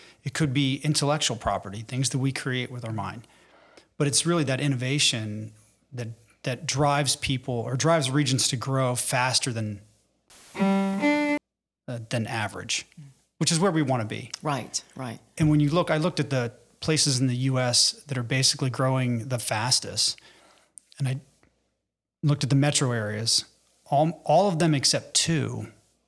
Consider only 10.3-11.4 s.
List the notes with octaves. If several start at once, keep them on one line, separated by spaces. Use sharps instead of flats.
G3
D4